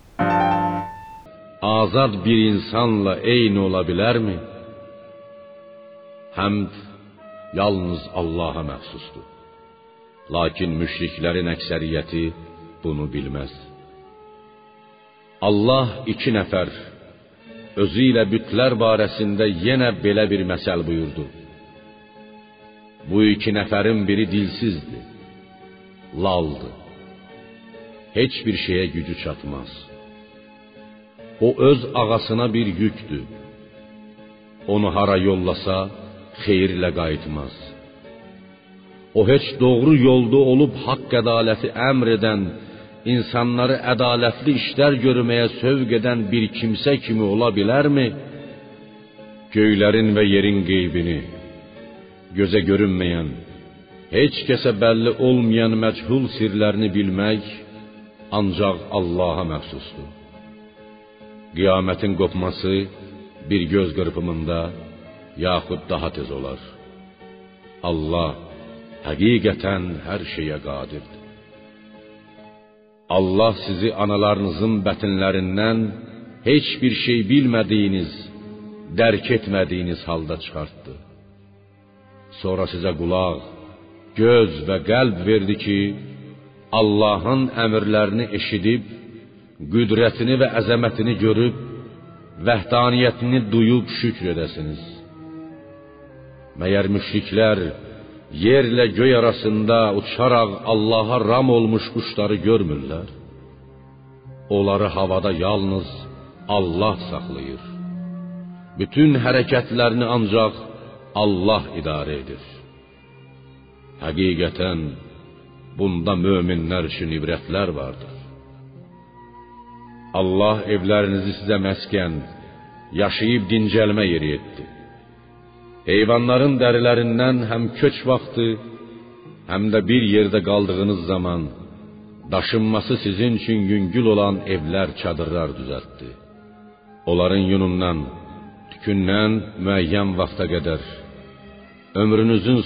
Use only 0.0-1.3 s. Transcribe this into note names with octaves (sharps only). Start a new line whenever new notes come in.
G2 F3
A5
G5
A5